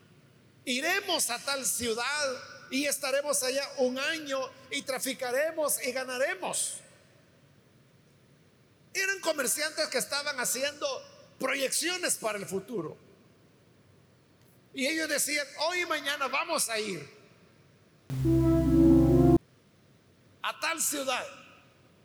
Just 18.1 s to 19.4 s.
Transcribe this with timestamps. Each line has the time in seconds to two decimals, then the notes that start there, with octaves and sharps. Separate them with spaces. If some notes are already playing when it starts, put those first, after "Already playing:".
Already playing: C3
18.19 C2
18.24 E4
18.34 C2
18.45 E4
18.50 D#3
18.66 C3 C#4
18.82 C2
18.87 C4
18.98 C2
19.08 F4
19.14 D#3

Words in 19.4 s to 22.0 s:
a tal ciudad.